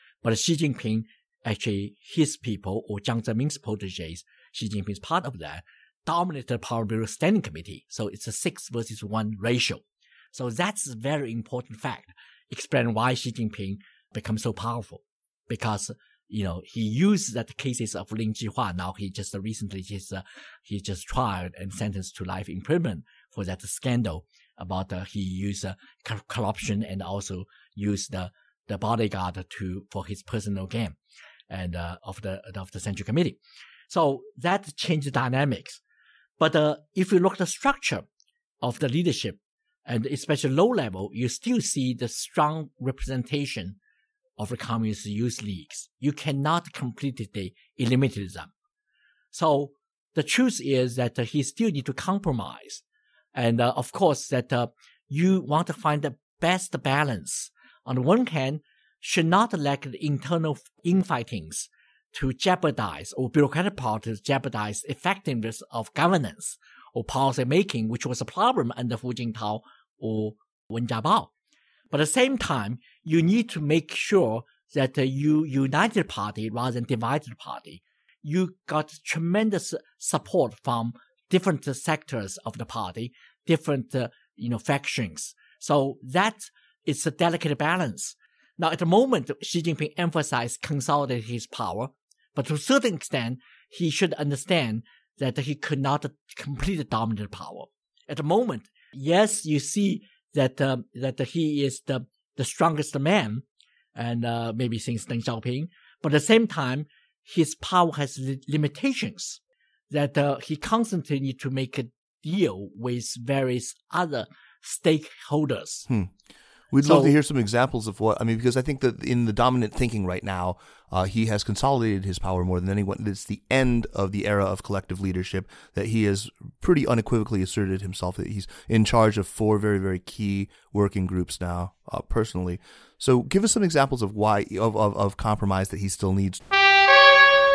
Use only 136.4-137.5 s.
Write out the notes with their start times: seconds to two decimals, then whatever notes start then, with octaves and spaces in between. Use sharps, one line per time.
136.52 G4
136.88 C#5